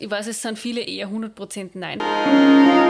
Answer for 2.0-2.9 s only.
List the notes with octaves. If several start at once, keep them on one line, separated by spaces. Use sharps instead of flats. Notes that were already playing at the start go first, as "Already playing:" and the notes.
Already playing: F3 G#3 D#4 A#4
C#4
F4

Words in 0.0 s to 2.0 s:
Ich weiß, es sind viele eher 100% Nein